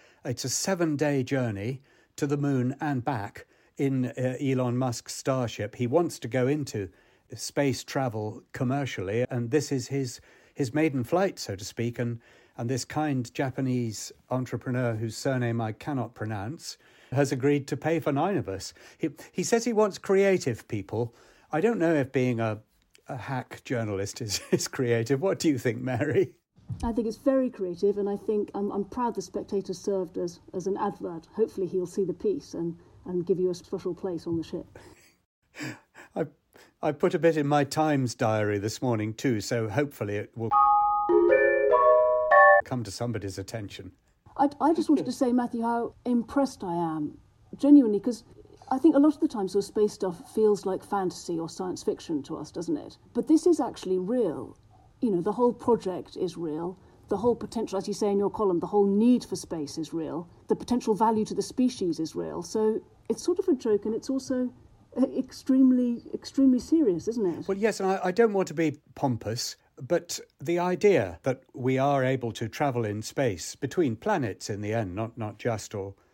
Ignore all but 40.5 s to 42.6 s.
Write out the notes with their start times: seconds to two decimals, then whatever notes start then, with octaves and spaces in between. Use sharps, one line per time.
40.51 G#5 C#6 D#6
41.09 F4 G#4
41.28 G#4 C5 C#5 A6 D7
41.70 B4 D#5 B5 C#6
42.31 D5 F5 G5 C#6 A6 A#6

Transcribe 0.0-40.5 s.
It's a seven day journey to the moon and back in uh, Elon Musk's Starship. He wants to go into space travel commercially, and this is his, his maiden flight, so to speak. And and this kind Japanese entrepreneur whose surname I cannot pronounce has agreed to pay for nine of us. He, he says he wants creative people. I don't know if being a, a hack journalist is, is creative. What do you think, Mary? I think it's very creative, and I think I'm, I'm proud the Spectator served as, as an advert. Hopefully, he'll see the piece and, and give you a special place on the ship. I I put a bit in my Times diary this morning too, so hopefully it will